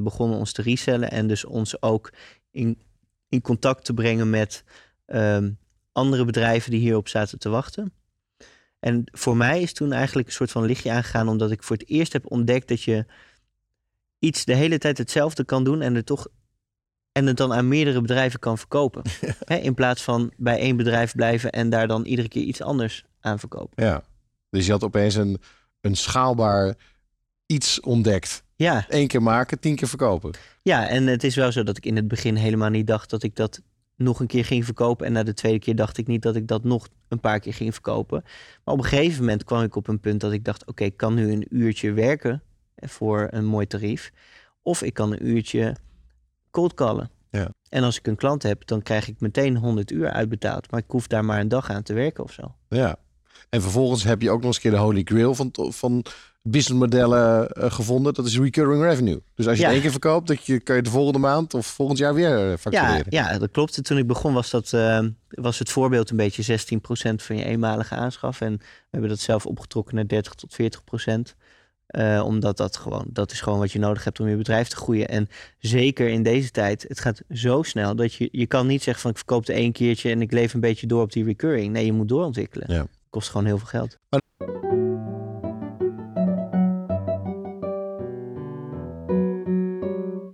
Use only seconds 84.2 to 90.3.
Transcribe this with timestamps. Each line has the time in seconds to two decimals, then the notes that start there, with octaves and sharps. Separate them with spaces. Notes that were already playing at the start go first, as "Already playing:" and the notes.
84.41 C#5
84.48 B4
84.55 A4
84.63 G4
84.70 A2 F#4
85.06 G3
85.43 A2 E4
85.62 D4
85.80 A2 F#4
85.98 A4
86.16 F#3 E5
86.27 D5
86.38 E5
86.52 F#3 F#5
86.89 G2 E5
87.07 E5
87.25 G3 F#5
87.45 F#5
87.62 G3 D5
87.99 B2
88.36 D3
88.72 E2
89.09 F#3 B4
89.46 F#3
89.82 G3 C#5